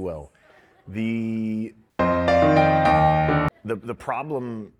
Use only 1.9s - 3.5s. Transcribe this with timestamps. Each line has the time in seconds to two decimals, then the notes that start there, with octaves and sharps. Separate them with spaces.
1.99 F2 C5 D#5
2.28 D5 F5
2.42 D#3
2.56 D#5 G5
2.85 D#2 D#5 G5
3.28 D3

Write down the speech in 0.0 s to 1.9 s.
well. The,